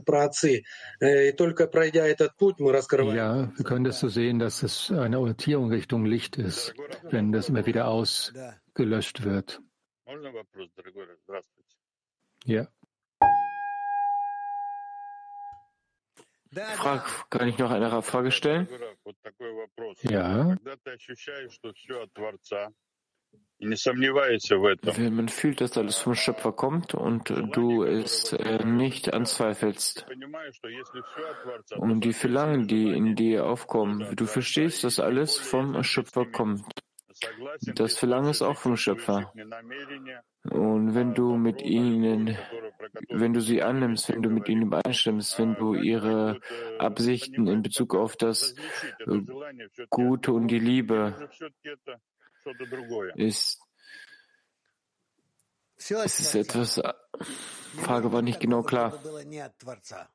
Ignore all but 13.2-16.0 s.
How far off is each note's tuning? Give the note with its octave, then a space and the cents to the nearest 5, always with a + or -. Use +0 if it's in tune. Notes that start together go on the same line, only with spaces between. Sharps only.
G#5 -40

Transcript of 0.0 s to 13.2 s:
праотцы, э, и только пройдя этот путь, мы раскрываем. Ja, wir können das so sehen, dass es eine Orientierung Richtung Licht ist, wenn das immer wieder ausgelöscht wird. Ja.